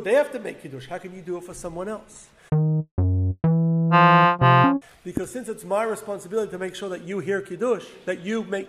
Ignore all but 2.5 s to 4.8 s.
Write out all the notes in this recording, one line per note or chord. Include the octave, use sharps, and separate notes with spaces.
D#3
F#2
E3
F3
C3 F3
C#4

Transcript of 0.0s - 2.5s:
They have to make Kiddush. How can you do it for someone else?